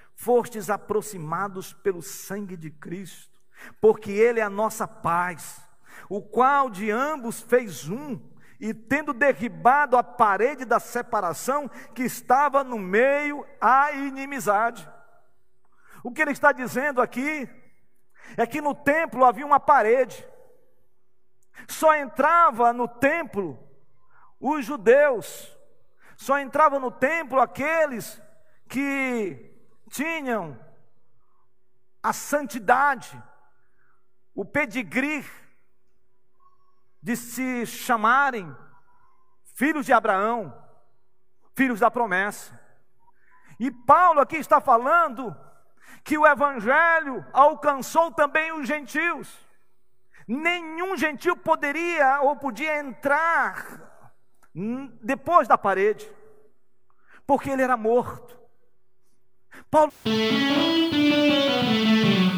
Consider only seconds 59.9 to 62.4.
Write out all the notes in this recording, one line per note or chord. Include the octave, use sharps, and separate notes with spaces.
A3
C#4
D4
E4
D4
D4
C#4
B3
B3
A3
A3
G3
F#3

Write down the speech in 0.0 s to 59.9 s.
fostes aproximados pelo sangue de Cristo, porque Ele é a nossa paz, o qual de ambos fez um, e tendo derribado a parede da separação que estava no meio, a inimizade. O que ele está dizendo aqui é que no templo havia uma parede, só entrava no templo os judeus só entravam no templo aqueles que tinham a santidade, o pedigree de se chamarem filhos de Abraão, filhos da promessa. E Paulo aqui está falando que o evangelho alcançou também os gentios. Nenhum gentil poderia ou podia entrar depois da parede, porque ele era morto. Paulo